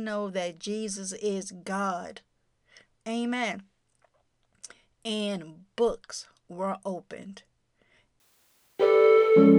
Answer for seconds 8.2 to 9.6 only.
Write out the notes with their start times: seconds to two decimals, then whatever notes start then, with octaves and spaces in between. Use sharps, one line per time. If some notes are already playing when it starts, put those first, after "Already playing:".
8.80 G4 A4 B4 D5
9.36 F3 G#3 C#4